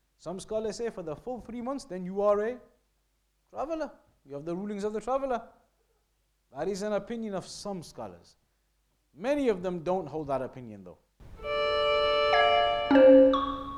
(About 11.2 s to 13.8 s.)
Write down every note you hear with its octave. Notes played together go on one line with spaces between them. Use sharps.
A4 D5
F5 G#6
C#4 C5
C#6